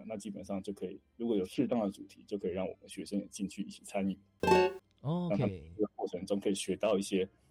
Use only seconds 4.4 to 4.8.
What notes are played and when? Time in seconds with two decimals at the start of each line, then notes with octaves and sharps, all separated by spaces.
4.43 C5
4.47 A5
4.51 F#4
4.55 C#5